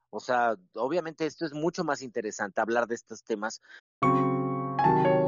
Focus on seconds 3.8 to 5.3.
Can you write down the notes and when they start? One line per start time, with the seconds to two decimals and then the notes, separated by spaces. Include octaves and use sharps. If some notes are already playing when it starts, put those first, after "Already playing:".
4.02 C#3 F#3 C4 C#6
4.79 G#5
4.84 C3 D#3 F#3 A5
5.05 C#5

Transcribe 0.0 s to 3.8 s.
O sea, obviamente esto es mucho más interesante hablar de estos temas,